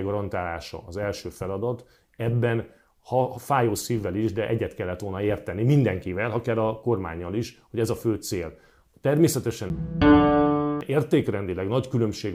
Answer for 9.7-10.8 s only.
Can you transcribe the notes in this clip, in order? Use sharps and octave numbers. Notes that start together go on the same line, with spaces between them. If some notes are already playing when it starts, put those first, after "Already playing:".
Already playing: E3
D3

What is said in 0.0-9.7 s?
garantálása az első feladat, ebben ha fájó szívvel is, de egyet kellett volna érteni mindenkivel, kell a kormányjal is, hogy ez a fő cél. Természetesen